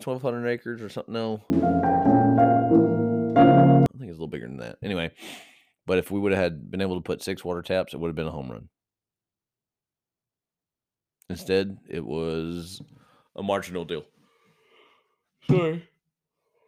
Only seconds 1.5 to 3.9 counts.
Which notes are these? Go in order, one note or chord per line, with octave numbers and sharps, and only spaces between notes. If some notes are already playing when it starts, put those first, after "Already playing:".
Already playing: F2 E3 A3 C#4
F5
G5
A#2 A3 C#4 G5
F5
A2 E3 A#3
C#3 F3 A#3 C#4 F5
F5